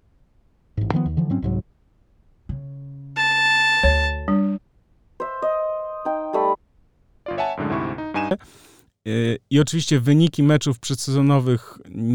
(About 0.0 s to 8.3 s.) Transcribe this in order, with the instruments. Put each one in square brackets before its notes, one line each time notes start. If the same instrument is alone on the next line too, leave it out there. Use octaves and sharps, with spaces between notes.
[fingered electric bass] A1 G#2
D#3 F3 B3
D#2
D3 E3 F3
G#2 F#3 C4 C#4
C2 G#2 F#3
[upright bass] C#3
[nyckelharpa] A5
[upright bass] D2 [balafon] C#5
[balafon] G3 D4
[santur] C5 E5
D#5
D#4 G5
G3 A3 B5
[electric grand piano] G1 F4 D5
C#5 E5 F#5 G#5 A5
F#2 A2 D3 G#3
D2 G#2 C3 E4 C#6
D#4
G2 D#4 G#5 D#7 E7